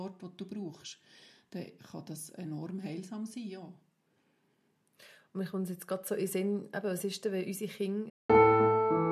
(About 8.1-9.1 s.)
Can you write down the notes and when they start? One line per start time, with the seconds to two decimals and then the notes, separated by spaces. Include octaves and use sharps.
8.29 A2 A4
8.60 A3
8.90 E3